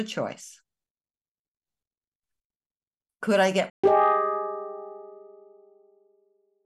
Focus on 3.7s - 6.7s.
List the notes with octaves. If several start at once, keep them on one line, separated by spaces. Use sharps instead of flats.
G4 G#4 D#5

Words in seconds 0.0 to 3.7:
a choice. Could I get